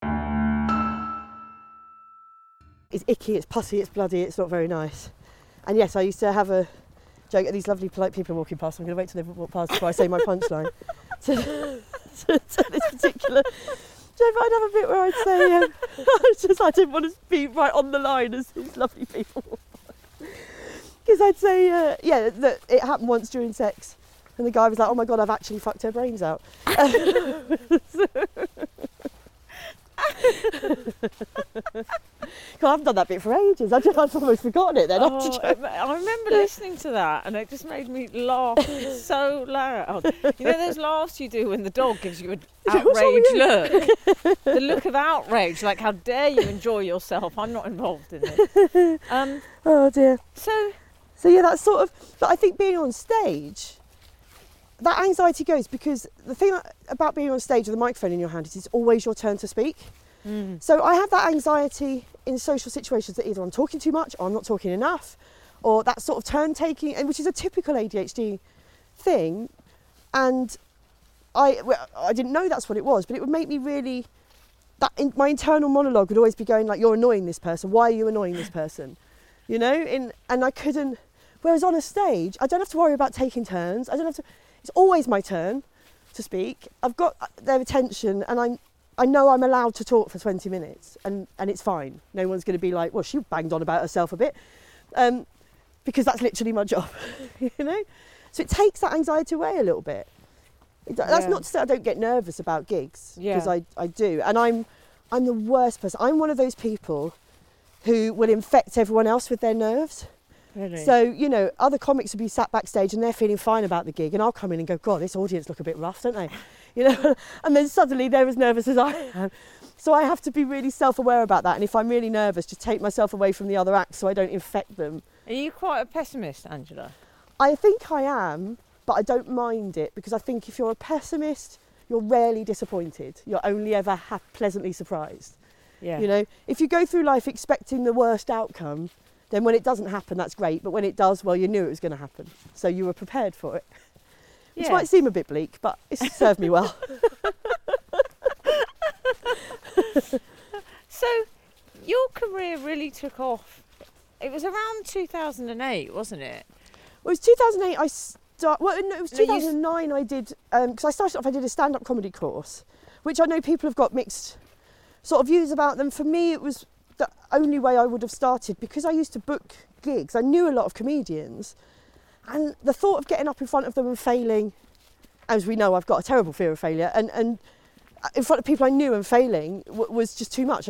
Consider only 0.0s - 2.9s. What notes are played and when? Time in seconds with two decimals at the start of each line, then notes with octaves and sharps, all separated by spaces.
0.02 D2
0.69 E6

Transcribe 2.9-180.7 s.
It's icky, it's pussy, it's bloody, it's not very nice. And yes, I used to have a joke at these lovely polite people walking past. I'm going to wait till they walk past before I say my punchline. to, this particular joke, I'd have a bit where I'd say, um, I just I didn't want to be right on the line as these lovely people. Because I'd say, uh, yeah, that it happened once during sex. And the guy was like, oh my God, I've actually fucked her brains out. God, I haven't done that bit for ages. I just, I've almost forgotten it then. Oh, it I remember listening to that and it just made me laugh so loud. You know those laughs you do when the dog gives you an What's wrong with outraged look? the look of outrage, like how dare you enjoy yourself? I'm not involved in it. Um, oh dear. so, So yeah, that's sort of. But I think being on stage, that anxiety goes because the thing about being on stage with a microphone in your hand is it's always your turn to speak. mm, So I have that anxiety in social situations that either I'm talking too much or I'm not talking enough, or that sort of turn taking, and which is a typical ADHD thing. And I, well, I didn't know that's what it was, but it would make me really. That in, my internal monologue would always be going like, "You're annoying this person. Why are you annoying this person?" You know, in, and I couldn't. Whereas on a stage, I don't have to worry about taking turns. I don't have to. It's always my turn to speak. I've got uh, their attention, and I'm I know I'm allowed to talk for 20 minutes and, and it's fine. No one's going to be like, well, she banged on about herself a bit. Um, because that's literally my job, you know? So it takes that anxiety away a little bit. It, That's Yeah. not to say I don't get nervous about gigs, because Yeah. I, I do. And I'm, I'm the worst person. I'm one of those people who will infect everyone else with their nerves. Really. So, you know, other comics will be sat backstage and they're feeling fine about the gig, and I'll come in and go, God, this audience look a bit rough, don't they? You know, and then suddenly they're as nervous as I am. So I have to be really self aware about that. And if I'm really nervous, just take myself away from the other acts so I don't infect them. Are you quite a pessimist, Angela? I think I am, but I don't mind it because I think if you're a pessimist, you're rarely disappointed. You're only ever ha- pleasantly surprised. Yeah. You know, if you go through life expecting the worst outcome, then when it doesn't happen, that's great. But when it does, well, you knew it was going to happen. So you were prepared for it. Which Yeah. might seem a bit bleak, but it's served me well. So, your career really took off. It was around 2008, wasn't it? Well, it was 2008. I start. Well, no, it was No, you 2009. I did um, because I started off. I did a stand-up comedy course, which I know people have got mixed sort of views about them. For me, it was the only way I would have started because I used to book gigs. I knew a lot of comedians, and the thought of getting up in front of them and failing, as we know, I've got a terrible fear of failure, and and uh, in front of people I knew and failing w- was just too much.